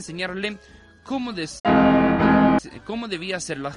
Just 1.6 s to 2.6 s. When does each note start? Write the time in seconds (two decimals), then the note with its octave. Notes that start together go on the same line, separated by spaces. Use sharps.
1.65 F1 F2 E3 G#3 F5
2.19 F1 F2 E3 G#3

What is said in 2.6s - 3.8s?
cómo debía hacer las